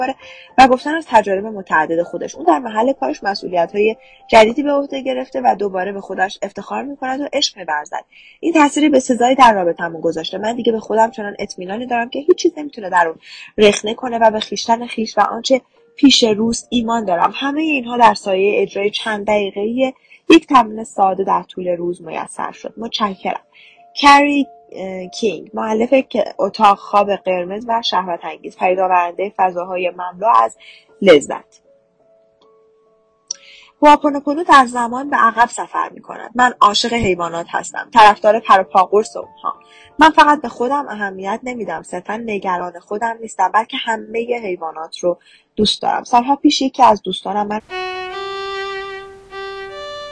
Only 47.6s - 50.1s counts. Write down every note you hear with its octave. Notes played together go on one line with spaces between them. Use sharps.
F#4
G4
G4
D5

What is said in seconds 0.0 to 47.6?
باره و گفتن از تجارب متعدد خودش. اون در محل کارش مسئولیت های جدیدی به عهده گرفته و دوباره به خودش افتخار می‌کند و عشق میورزد. این تاثیری به سزایی در رابطمون گذاشته. من دیگه به خودم چنان اطمینانی دارم که هیچ چیز نمی‌تونه در اون رخنه کنه و به خویشتن خویش و آنچه پیش روز ایمان دارم. همه اینها در سایه اجرای چند دقیقه یک تمرین ساده در طول روز میسر شد. متشکرم. کری کینگ معلف اتاق خواب قرمز و شهوت انگیز پیداورنده فضاهای مملو از لذت. هواپونوپونو در زمان به عقب سفر می کند. من عاشق حیوانات هستم. طرفدار پر و اونها. من فقط به خودم اهمیت نمیدم. صرفا نگران خودم نیستم بلکه همه حیوانات رو دوست دارم. سالها پیش یکی از دوستانم من